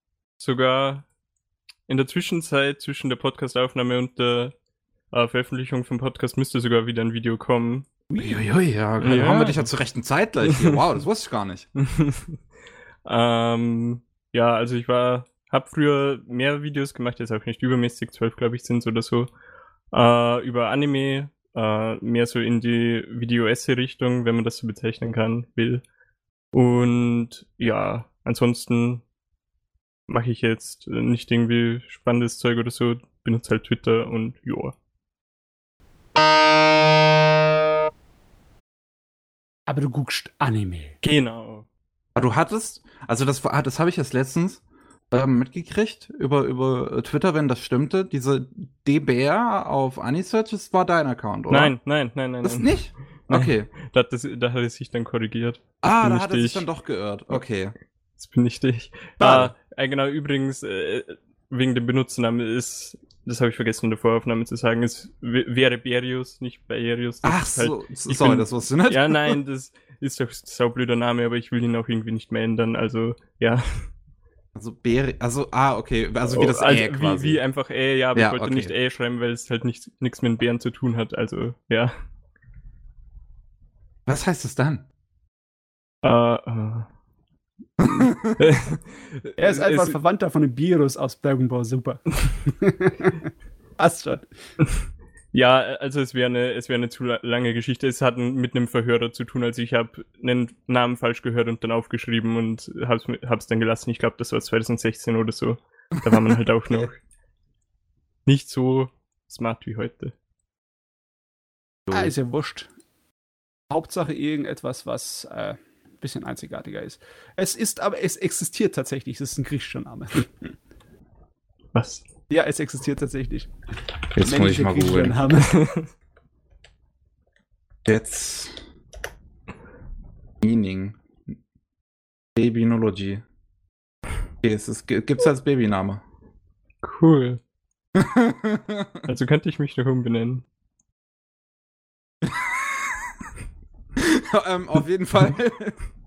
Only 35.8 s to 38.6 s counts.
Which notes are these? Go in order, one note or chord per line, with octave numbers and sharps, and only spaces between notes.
A#4 D#5